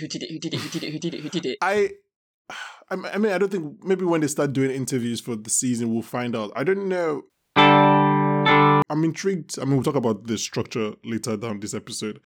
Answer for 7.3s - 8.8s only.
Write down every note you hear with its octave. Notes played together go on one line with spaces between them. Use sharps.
D3 G3 D4 A4
D3 G3 D4 A4